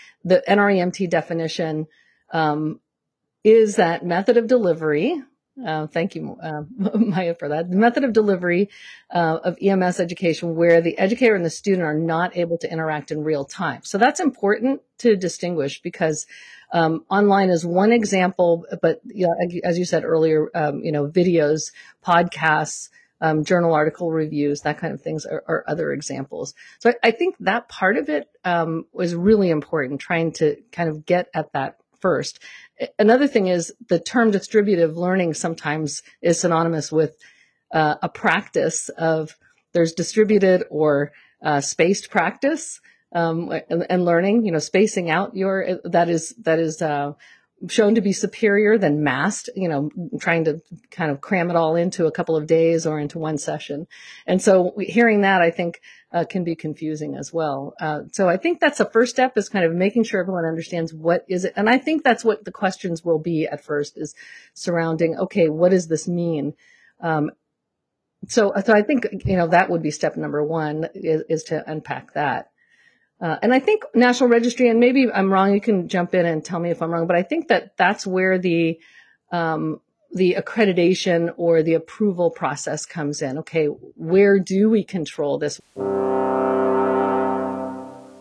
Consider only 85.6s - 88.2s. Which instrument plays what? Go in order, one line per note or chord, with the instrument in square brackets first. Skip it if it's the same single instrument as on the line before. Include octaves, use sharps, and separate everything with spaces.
[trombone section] G2 C3